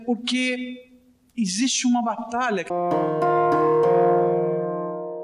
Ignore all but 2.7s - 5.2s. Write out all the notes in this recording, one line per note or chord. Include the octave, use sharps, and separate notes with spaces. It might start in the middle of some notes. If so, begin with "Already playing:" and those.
Already playing: F3
D#3
F4
D#3
F3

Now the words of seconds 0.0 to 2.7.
porque existe uma batalha que